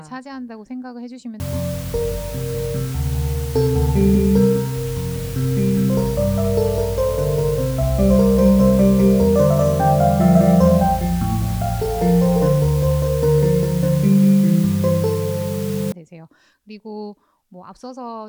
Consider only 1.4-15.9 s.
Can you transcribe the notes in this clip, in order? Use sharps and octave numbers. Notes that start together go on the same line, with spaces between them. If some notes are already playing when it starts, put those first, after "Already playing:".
Already playing: F2 C3 D5
F2
G1
G1 A#4
G1
C3
G1
C3
D2
D2
D2
C3 A4
D2
G3
G3
C3 A#4
C3
G1
F2
G1
C3
G3
C3
C5
A1 A#4
G2 D5
A1 E5
A1 A4
A1 A#4
A1 C5
D3 C5
A1 A#4
C3 C5
C2 E5
G3 D5
C5
C2 A#4
G3 C5
C3 C5
G3 D5
G3 A#4
E2 A#4
D5
D3 C5
E5
E2 D5
D3 G5
E2 F5
F3 E5
E5
F3 D5
E2 C5
A1 G5
F3
A2
A1
A1 F5
A1 A4
F3 A#4
A1 C5
A#4
D3 C5
D2 A#4
D2 C5
D3 C5
D3 A#4
F3 A#4
F3 A#4
D3 C5
G3
G3
E3
G2
E3 C5
A4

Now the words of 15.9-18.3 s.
되세요. 그리고 뭐 앞서서